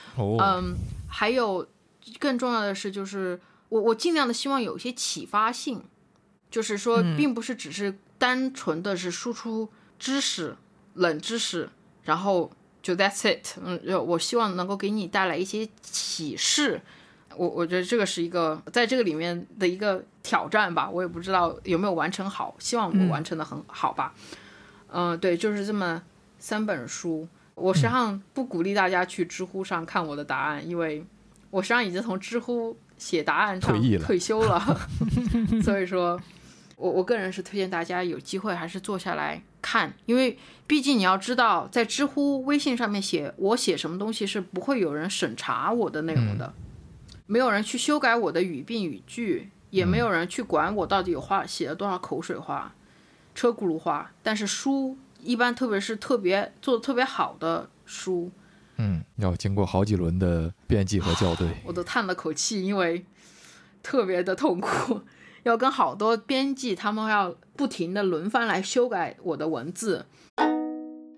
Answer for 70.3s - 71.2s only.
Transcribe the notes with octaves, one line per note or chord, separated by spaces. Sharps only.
B3 D#4 A#5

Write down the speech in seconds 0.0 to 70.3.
嗯，还有更重要的是，就是我我尽量的希望有一些启发性，就是说，并不是只是单纯的是输出知识、冷知识，然后 就 that's it。嗯，我希望能够给你带来一些启示。我我觉得这个是一个在这个里面的一个挑战吧，我也不知道有没有完成好，希望我完成的很好吧。嗯，对，就是这么三本书。我实际上不鼓励大家去知乎上看我的答案，因为我实际上已经从知乎写答案上退休了。所以说，我我个人是推荐大家有机会还是坐下来看，因为毕竟你要知道，在知乎、微信上面写我写什么东西是不会有人审查我的内容的。没有人去修改我的语病语句，也没有人去管我到底有话写了多少口水话、车轱辘话。但是书一般，特别是特别做的特别好的书，嗯，要经过好几轮的编辑和校对，我都叹了口气，因为特别的痛苦，要跟好多编辑他们要不停的轮番来修改我的文字，